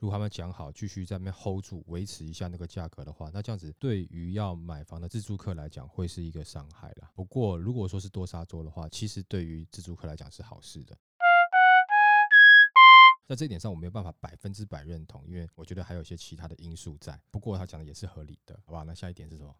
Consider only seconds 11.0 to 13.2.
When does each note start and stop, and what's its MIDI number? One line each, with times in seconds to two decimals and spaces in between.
11.22 11.42 77
11.53 11.80 78
11.91 12.23 80
12.32 12.63 92
12.76 13.10 84